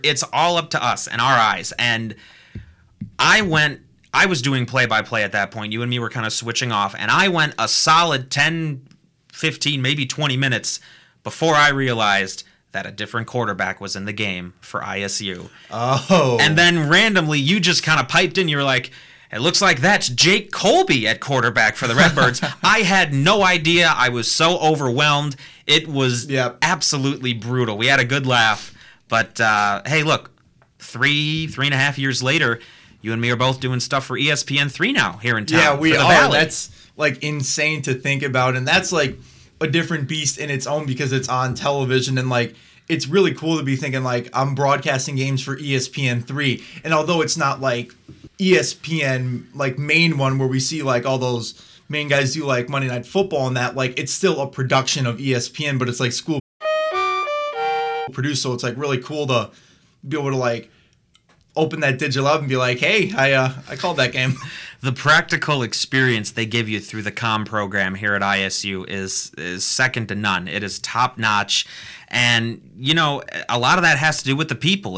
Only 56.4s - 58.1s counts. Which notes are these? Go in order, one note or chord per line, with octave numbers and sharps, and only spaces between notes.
D#5
F#4 D6
D5
A#4 G5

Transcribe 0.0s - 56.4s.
It's all up to us and our eyes. And I went I was doing play by play at that point. You and me were kind of switching off, and I went a solid 10, 15, maybe 20 minutes before I realized that a different quarterback was in the game for ISU. Oh. And then randomly, you just kind of piped in. You were like, it looks like that's Jake Colby at quarterback for the Redbirds. I had no idea. I was so overwhelmed. It was yep. absolutely brutal. We had a good laugh. But uh, hey, look, three three and a half years later, you and me are both doing stuff for E ESPN three now here in town. Yeah, we are. Valley. That's like insane to think about, and that's like a different beast in its own because it's on television and like it's really cool to be thinking like I'm broadcasting games for E ESPN three, and although it's not like ESPN like main one where we see like all those main guys do like Monday Night Football and that like it's still a production of ESPN, but it's like school